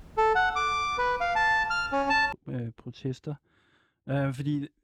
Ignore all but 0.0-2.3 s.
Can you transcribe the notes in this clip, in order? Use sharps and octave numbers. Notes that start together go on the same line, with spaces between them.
A4
F#5
D6
B4
F5
A5
F6
C#4
A5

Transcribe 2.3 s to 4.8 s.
øh, protester. Øh, fordi